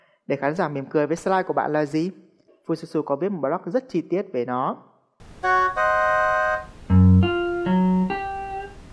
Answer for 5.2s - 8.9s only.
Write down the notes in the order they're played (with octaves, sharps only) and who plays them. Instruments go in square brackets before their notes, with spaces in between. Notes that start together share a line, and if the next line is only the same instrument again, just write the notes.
[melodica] F#4 C#5 F#5 C#6
C5 D#5 F#5
[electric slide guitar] F#2
F4
F#3
G4